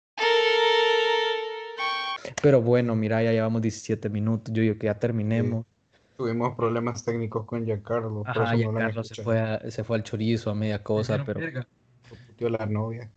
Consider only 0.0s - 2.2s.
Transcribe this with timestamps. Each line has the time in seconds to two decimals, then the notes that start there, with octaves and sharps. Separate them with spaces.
0.17 A4 A#4
1.77 G5 C#6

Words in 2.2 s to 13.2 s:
Pero bueno, mira, ya llevamos 17 minutos, yo digo que ya terminemos. Tuvimos problemas técnicos con Giancarlo, por Ajá, eso ya no se fue, a- se fue al chorizo a media cosa, pero la novia.